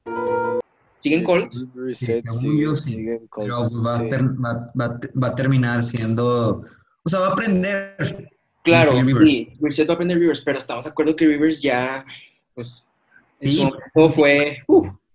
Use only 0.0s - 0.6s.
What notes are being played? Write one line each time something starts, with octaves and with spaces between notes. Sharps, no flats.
A#2 A#4
B4
A#4
A#2 B4